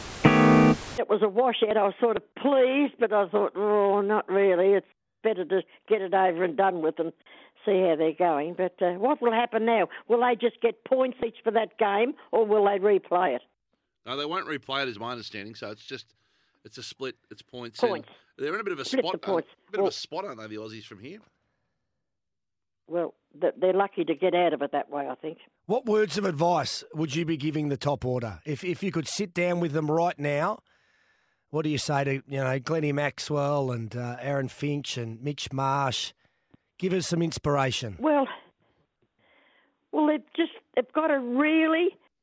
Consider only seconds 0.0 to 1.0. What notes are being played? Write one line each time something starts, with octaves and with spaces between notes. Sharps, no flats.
D#3 A3 B3 G4 C#5